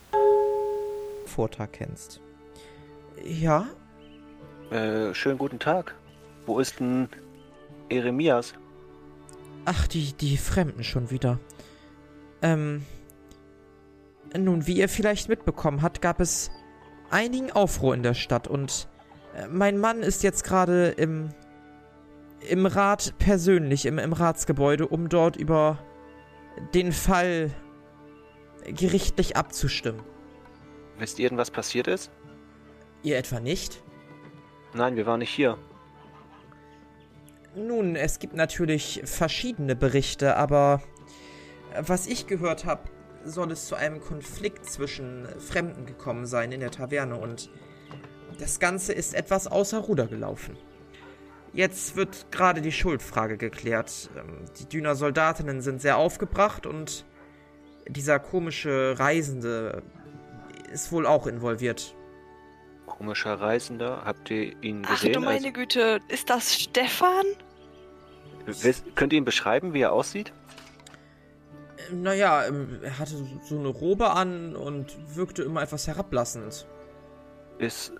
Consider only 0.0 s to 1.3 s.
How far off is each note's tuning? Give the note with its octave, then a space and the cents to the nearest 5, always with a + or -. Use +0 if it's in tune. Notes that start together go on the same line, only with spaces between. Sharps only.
G#4 -10 C#5 -30 A5 -35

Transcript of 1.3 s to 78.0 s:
Vortag kennst. Ja, Äh, schönen guten Tag. Wo ist denn Eremias? Ach, die, die Fremden schon wieder. Ähm, nun, wie ihr vielleicht mitbekommen habt, gab es einigen Aufruhr in der Stadt und äh, mein Mann ist jetzt gerade im im Rat persönlich, im, im Ratsgebäude, um dort über den Fall gerichtlich abzustimmen. Wisst ihr denn, was passiert ist? Ihr etwa nicht? Nein, wir waren nicht hier. Nun, es gibt natürlich verschiedene Berichte, aber was ich gehört habe, soll es zu einem Konflikt zwischen Fremden gekommen sein in der Taverne und das Ganze ist etwas außer Ruder gelaufen. Jetzt wird gerade die Schuldfrage geklärt. Ähm, Die Düner Soldatinnen sind sehr aufgebracht und dieser komische Reisende ist wohl auch involviert. Komischer Reisender, habt ihr ihn Ach gesehen? du meine Güte, ist das Stefan? also, könnt ihr ihn beschreiben, wie er aussieht? Ähm, Naja, ähm, er hatte so eine Robe an und wirkte immer etwas herablassend. Ist